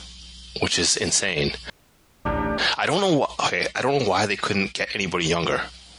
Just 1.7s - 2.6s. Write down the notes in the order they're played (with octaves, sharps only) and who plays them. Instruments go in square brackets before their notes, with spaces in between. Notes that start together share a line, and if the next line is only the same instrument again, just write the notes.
[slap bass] A1 D2 [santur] D4 G4 A#5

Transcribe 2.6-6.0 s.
I don't know. Wh- okay, I don't know why they couldn't get anybody younger.